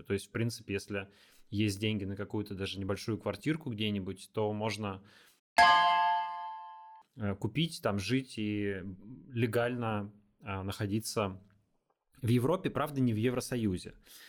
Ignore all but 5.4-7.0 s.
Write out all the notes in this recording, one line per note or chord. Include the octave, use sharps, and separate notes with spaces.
F5 A5 C6 G#6